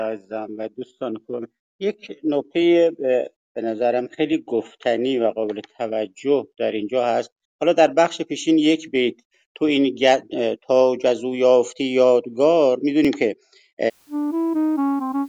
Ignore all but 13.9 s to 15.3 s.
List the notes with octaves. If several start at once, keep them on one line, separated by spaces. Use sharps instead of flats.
D4
E4
D#4
C#4
C4
C#4